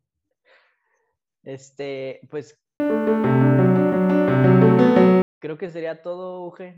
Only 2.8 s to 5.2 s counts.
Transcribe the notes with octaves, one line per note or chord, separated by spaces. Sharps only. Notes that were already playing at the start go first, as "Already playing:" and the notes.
Already playing: D4
A3
A3
C3
D4
F#3
D4
F#3
D4
C3
F#3
A3
B3
F#3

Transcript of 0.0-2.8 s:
este, pues